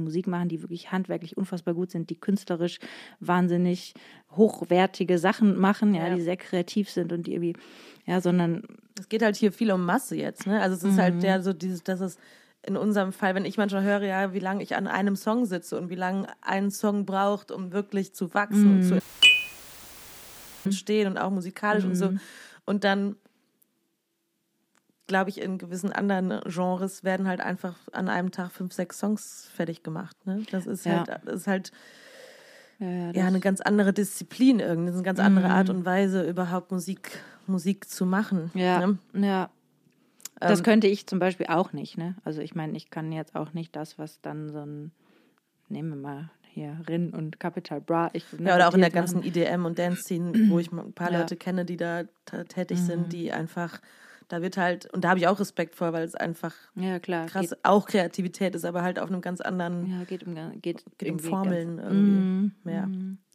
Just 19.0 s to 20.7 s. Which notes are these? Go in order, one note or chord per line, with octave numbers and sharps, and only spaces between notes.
D#7 E7 F#7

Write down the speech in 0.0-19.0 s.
Musik machen, die wirklich handwerklich unfassbar gut sind, die künstlerisch wahnsinnig hochwertige Sachen machen, ja, Ja. die sehr kreativ sind und die irgendwie, ja, sondern Es geht halt hier viel um Masse jetzt, ne? Also es ist Mhm. halt ja so dieses, dass es in unserem Fall, wenn ich manchmal höre, ja, wie lange ich an einem Song sitze und wie lange ein Song braucht, um wirklich zu wachsen und zu Mhm.